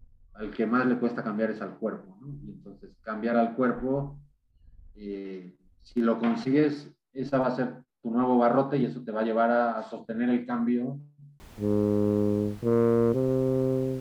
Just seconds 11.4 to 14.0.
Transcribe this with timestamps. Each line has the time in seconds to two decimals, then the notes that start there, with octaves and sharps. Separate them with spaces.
11.61 G#2
12.63 A#2
13.14 C3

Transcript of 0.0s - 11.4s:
al que más le cuesta cambiar es al cuerpo, ¿no? Y entonces, cambiar al cuerpo, eh, si lo consigues, esa va a ser tu nuevo barrote y eso te va a llevar a, a sostener el cambio